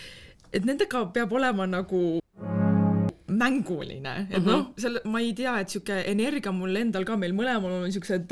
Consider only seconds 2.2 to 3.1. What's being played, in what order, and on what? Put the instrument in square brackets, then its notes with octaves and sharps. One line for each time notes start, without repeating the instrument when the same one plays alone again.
[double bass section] G#2 F3 G#3 C#4